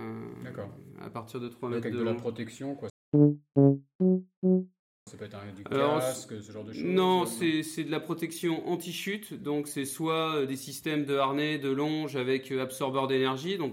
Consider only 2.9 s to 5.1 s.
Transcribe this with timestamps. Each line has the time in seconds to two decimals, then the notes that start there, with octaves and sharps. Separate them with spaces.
3.13 D3
3.56 C#3
4.00 F#3
4.43 F#3